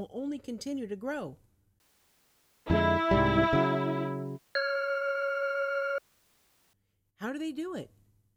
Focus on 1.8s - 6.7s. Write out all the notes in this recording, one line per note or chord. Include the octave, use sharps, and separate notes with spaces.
F2 D3 G#3 E4
C2 G#2 G3
C#3 F#3
C#5 F6